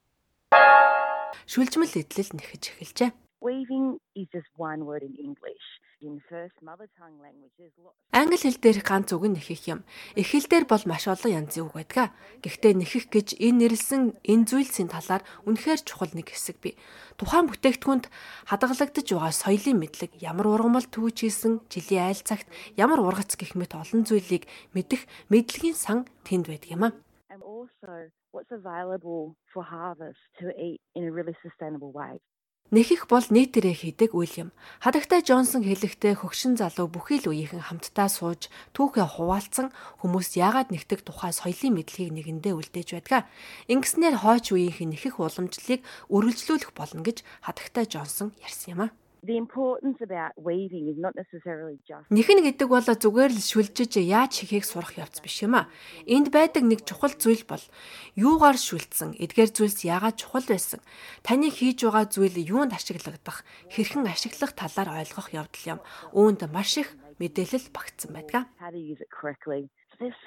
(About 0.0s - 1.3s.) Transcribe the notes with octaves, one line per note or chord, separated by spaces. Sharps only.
C#5 D#5 F5 G#5 A5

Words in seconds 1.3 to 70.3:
шүлжмэл эдлэл нэхэж эхэлжээ. Weaving is just one word in English. Англи хэл дээрх ганц үг нь нэхэх юм. Эх хэл дээр бол маш олон янзын үг байдаг. Гэхдээ нэхэх гэж энэ нэрлсэн энэ зүйлсийн талаар үнэхээр чухал нэг хэсэг бий. Тухайн бүтээгдэхүүнд хадгалагдаж байгаа соёлын мэдлэг, ямар ургамал хийсэн, жилийн айл цагт ямар ургац гэх мэт олон зүйлийг мэдэх мэдлэгийн сан тэнд байдаг юм а. And also what's available for harvest to eat in a really sustainable way. Нэхих бол нийтээрээ хийдэг үйл юм. Хадагтай Джонсон хэлэхдээ хөгшин залуу бүхий л үеийнхэн хамтдаа сууж түүхээ хуваалцсан хүмүүс яагаад нэгтгэх тухай соёлын мэдлэгийг нэгэндээ үлдээж байдаг. Ингэснээр хойч үеийнхэн нэхих уламжлалыг үргэлжлүүлэх болно гэж хадагтай Джонсон ярьсан юм а. The importance about weaving is not necessarily just Нэхэн гэдэг бол зүгээр л шүлжиж яаж хийхийг сурах явц биш юм а. Энд байдаг нэг чухал зүйл бол юугаар шүлдсэн, эдгээр зүйлс яагаад чухал байсан, таны хийж байгаа зүйл юунд ашиглагдах, хэрхэн ашиглах талаар ойлгох явдал юм. Үүнд маш их мэдээлэл багтсан байдаг.